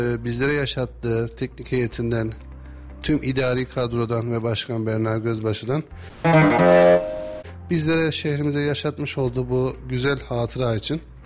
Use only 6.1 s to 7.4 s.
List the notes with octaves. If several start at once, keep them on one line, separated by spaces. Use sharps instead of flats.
E3
D#3
G2
A#2
F2